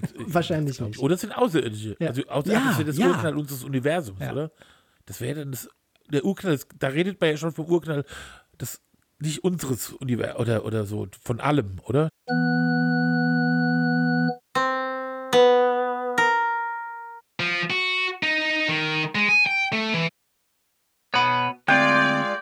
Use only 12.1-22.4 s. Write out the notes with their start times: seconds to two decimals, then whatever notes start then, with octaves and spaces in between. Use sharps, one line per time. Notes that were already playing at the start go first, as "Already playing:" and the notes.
12.29 E3 B3 F#6
14.55 C4
15.33 B3
16.18 A#4
17.40 F3
17.70 F#4
18.23 D#4
18.68 D#3
19.15 G#3
19.29 G#5
19.46 G5
19.72 A3
19.94 E3
21.14 B2 B3 C#5 B5
21.68 D2 G#3 C4 F4 D5 G5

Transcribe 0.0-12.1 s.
wahrscheinlich nicht. Oder es sind Außerirdische. Ja. Also Außer Ja, das ja. Urknall unseres Universums, Ja. oder? Das wäre dann das, der Urknall, das, da redet man ja schon vom Urknall, das nicht unseres Universums oder, oder so, von allem, oder?